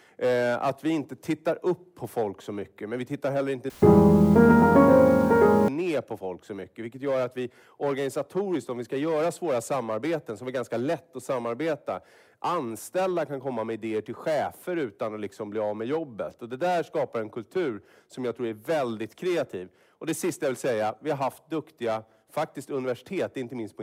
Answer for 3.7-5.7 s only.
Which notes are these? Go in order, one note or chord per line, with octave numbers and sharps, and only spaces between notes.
F2 E3 G3 G#3 G#4
A#3 A#4
A#3 A#4
A#3 A#4
C#4 C#5
C4 C5
A#4
G#3 G#4